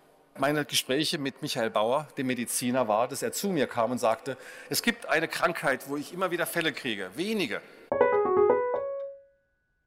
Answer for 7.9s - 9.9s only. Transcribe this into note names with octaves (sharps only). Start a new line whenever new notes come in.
C#5
B4
G#4
F#4
G#4
B4
C#5